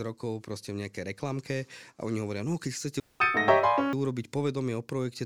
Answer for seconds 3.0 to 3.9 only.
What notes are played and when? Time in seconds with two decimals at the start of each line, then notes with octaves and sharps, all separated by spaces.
3.20 D#6 E6 G6 A6 C#7 D#7
3.34 G#2 A3 A#6
3.48 G4 C#5 D#5 E5 G5 A#5
3.63 D5 F5 G#5 B5 C6
3.78 C#4